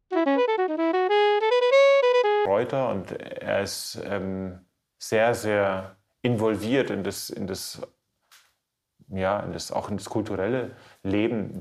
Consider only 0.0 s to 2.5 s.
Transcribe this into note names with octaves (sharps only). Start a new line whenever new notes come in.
F#4
E4
C#4
B4
A4
F#4
D#4
E4
F#4
G#4
A4
B4
B4
C#5
B4
B4
G#4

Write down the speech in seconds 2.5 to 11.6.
Reuter. Und er ist ähm, sehr, sehr involviert in das, in das, ja, in das, auch in das kulturelle Leben